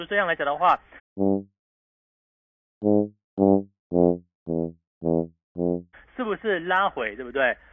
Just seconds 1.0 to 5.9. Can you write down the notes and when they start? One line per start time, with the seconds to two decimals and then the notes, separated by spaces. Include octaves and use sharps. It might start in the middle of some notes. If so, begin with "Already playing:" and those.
1.18 G2
2.83 G#2
3.38 G2
3.93 F2
4.48 E2
5.03 E2
5.57 F2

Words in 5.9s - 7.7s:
是不是拉回对不对？